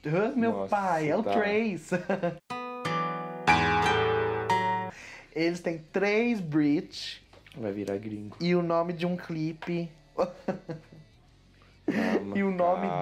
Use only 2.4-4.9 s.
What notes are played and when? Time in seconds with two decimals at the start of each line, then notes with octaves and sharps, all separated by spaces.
2.50 B3
2.85 E3 F#3 D5
3.47 E2 G#2 B4 G#5 D7
3.82 A2 G3 G5
4.50 F#3 A#5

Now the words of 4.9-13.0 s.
Eles têm três bridge Vai virar gringo. e o nome de um clipe. Calma, e o nome calma.